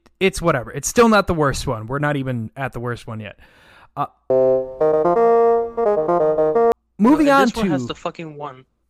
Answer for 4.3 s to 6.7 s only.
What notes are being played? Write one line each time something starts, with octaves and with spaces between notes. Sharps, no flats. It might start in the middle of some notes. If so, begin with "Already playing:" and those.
Already playing: C3
D#3
D#3
F3
A#3
A#3
G#3
D#3
F3
D#3
D#3
A#3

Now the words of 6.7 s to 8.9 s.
moving And on this to one has the fucking one.